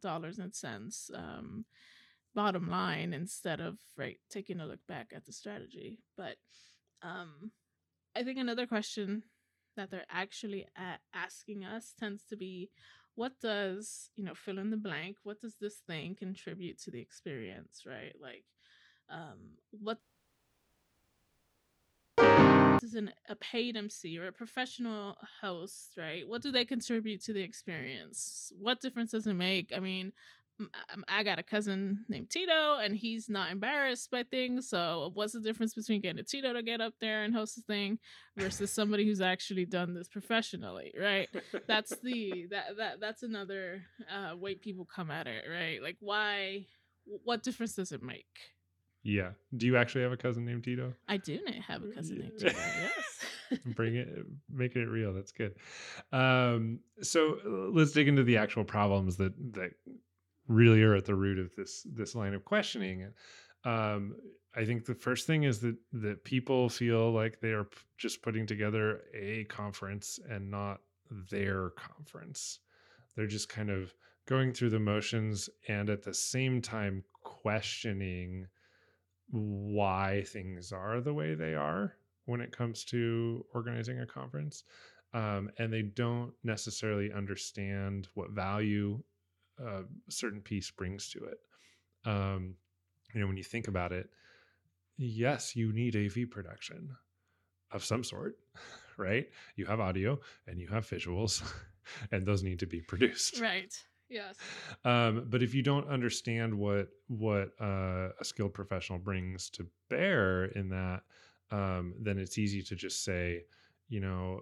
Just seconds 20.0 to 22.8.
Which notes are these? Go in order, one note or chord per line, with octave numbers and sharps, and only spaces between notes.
G#2 C#4 G4 A#4
G2 C3 D#3